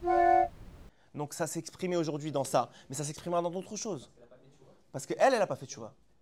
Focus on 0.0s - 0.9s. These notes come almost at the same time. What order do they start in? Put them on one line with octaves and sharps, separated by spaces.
F4 F#5 D5 F5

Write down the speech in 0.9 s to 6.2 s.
Donc ça exprimé aujourd'hui dans ça. Mais ça s'exprimera dans d'autres choses. Parce qu'elle, elle n'a pas fait tchouva.